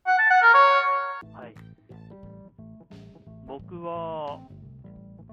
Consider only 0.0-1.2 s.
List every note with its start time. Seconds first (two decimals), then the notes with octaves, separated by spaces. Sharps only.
0.07 F#5
0.18 A5
0.30 F#5
0.42 A#4
0.54 C#5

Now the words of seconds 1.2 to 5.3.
はい。僕は、